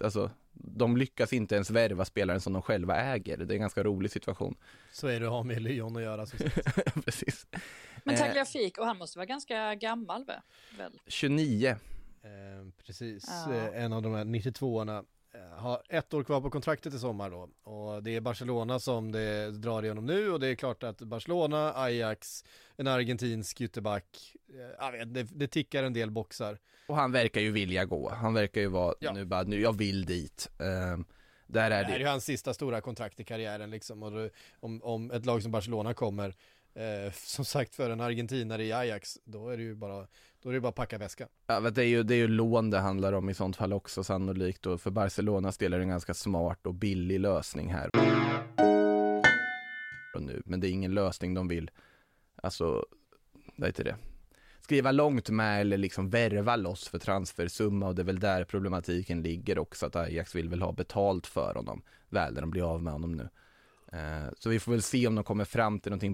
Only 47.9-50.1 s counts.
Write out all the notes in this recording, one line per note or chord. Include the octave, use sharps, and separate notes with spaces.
A#2 C#3 E4
G#3 D#4 F#5
F#6 A6 C7